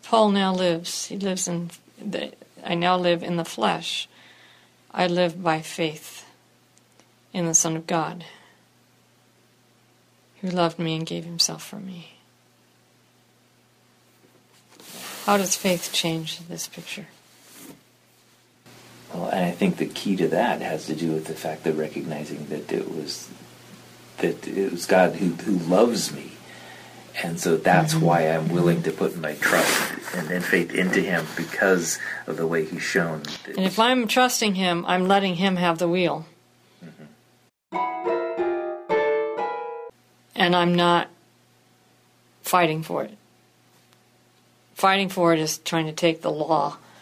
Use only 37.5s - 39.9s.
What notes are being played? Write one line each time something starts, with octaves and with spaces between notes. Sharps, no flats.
E4 G#4 F#5 B5
F4 A#4 C5 E5
F4 G4 G#4 D#5
E4 A4 C5 D5
A#4 B4 E5 G#5